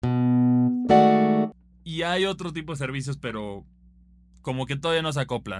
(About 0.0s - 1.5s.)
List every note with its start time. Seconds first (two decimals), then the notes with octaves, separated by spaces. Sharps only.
0.03 B2
0.89 D#3 G#3 A3 F#4 D5 F#5